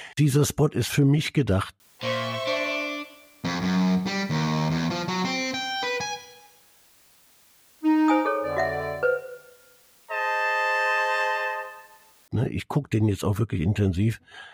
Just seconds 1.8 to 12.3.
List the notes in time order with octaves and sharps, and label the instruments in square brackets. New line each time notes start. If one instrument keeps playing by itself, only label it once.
[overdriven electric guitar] A#2 [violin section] C5 E5 C#6
[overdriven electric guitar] D4
[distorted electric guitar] F2
F#2
G3
D#2
E2
F3
F#3
C4
G5
B4
G#5
[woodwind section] D#4
[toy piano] C5 G#5 D#6
G#4 A4 C#5
[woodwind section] F2 D3 D5
[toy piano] F#4 E5 F#5
B4 C5
[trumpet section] G#4 C5 D#5 A5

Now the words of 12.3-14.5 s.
Ne? Ich gucke den jetzt auch wirklich intensiv,